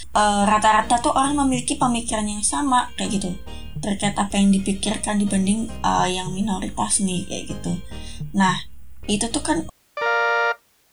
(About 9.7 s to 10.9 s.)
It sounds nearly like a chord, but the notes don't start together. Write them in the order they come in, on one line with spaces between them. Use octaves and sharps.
D5 A#4 F5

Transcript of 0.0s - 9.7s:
eh, rata-rata tuh orang memiliki pemikiran yang sama kayak gitu terkait apa yang dipikirkan dibanding eh, yang minoritas nih kayak gitu. Nah itu tuh kan